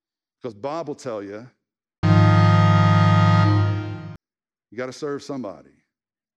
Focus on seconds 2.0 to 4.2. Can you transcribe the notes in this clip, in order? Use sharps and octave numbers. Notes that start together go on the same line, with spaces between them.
G#2 D#3 F3